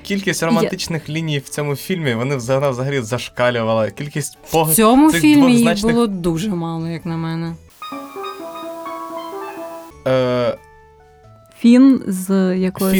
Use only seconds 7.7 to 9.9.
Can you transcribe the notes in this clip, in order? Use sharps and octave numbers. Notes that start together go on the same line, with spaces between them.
D#6
C#4 D6
G4
D#6
E4
D#6
E4
E4 C#6
E4
C6
G4
A5
G#5
E4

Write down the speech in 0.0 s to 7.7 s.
Кількість романтичних ліній в цьому фільмі вони взагалі, взагалі зашкалювала. Кількість В поглядів. цьому цих фільмі їх двозначних- було дуже мало, як на мене.